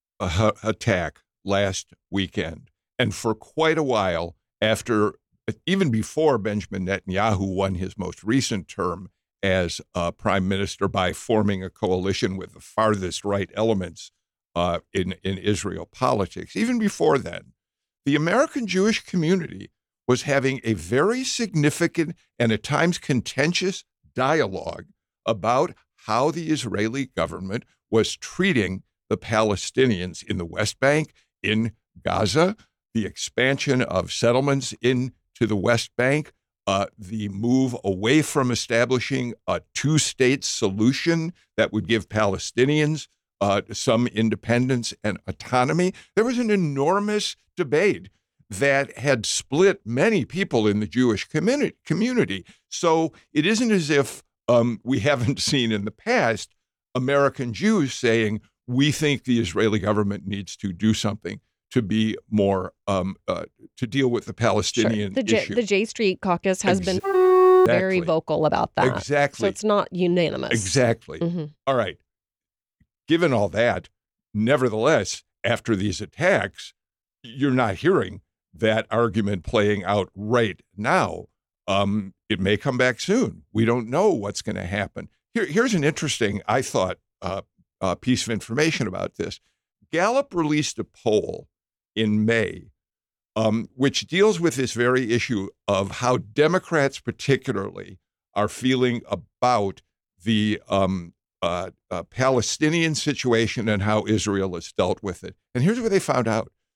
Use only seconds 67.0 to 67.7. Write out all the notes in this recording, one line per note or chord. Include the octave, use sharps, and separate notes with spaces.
G4
F#4